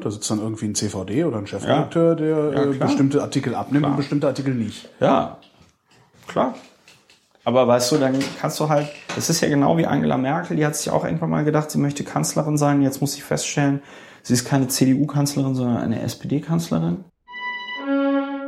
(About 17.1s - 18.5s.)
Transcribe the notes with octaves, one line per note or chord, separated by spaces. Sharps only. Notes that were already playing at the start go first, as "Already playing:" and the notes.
B5
C#4